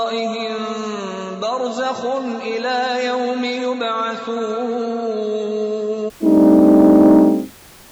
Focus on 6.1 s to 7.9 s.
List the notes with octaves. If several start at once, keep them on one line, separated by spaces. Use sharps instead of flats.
G3 A3 C4 D4 D#4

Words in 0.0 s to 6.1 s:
برزخ الى يوم يبعثون.